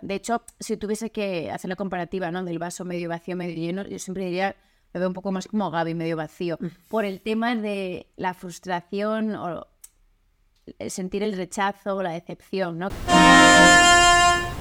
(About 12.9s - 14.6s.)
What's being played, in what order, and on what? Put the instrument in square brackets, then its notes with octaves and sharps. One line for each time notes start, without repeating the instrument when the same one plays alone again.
[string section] F3 C4 D#4 A#4 [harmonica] F4